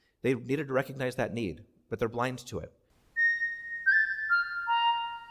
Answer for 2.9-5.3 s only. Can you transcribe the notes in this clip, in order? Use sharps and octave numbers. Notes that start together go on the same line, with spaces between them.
A#6
G6
A6
F6
A#5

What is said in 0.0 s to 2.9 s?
They needed to recognize that need, but they're blind to it.